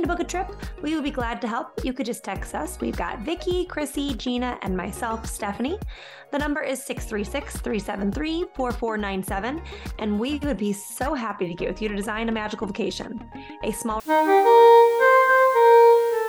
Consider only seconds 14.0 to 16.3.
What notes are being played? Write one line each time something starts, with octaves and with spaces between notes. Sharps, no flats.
D#4
G4
A#4
C5
C5
A#4
A4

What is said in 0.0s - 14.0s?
to book a trip, we would be glad to help. You could just text us. We've got Vicki, Chrissy, Gina, and myself, Stephanie. The number is 636 373 4497, and we would be so happy to get with you to design a magical vacation. A small